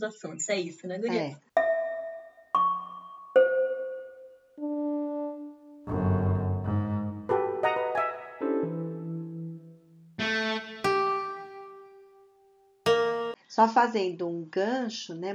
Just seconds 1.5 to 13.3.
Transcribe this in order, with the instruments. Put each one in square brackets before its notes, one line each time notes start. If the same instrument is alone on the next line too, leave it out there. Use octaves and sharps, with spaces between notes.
[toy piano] E5
C#6
C5
[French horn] D4
[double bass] G1 F#2
G#2
[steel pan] F#4 G4 A4 B4
D#5 F#5 A#5 D#6
B4
E5 G#5
[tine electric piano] C#4 D4 E4 G4 A4 C5
E3
[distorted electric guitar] A3
[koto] G4
A#3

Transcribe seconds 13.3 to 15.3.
Só fazendo um gancho, né,